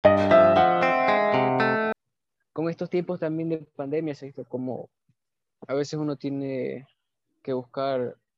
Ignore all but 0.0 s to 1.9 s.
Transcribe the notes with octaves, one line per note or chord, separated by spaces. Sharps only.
G2 D#5
F3 E5
F3 F#5
C4
G#3
C3
A3